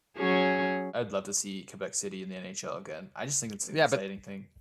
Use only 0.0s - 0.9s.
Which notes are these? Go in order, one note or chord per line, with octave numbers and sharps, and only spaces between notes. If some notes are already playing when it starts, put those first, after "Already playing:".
F#3 C#4 G#4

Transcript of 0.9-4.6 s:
I'd love to see Quebec City in the NHL again. I just think it's an Yeah, exciting thing.